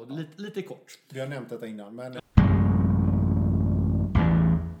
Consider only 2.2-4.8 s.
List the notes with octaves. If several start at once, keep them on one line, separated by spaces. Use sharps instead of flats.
A1 F#2 C3 G#3
A1 E2 G2 E3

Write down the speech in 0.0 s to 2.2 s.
Lite, lite kort. Vi har nämnt detta innan. Men, Ja.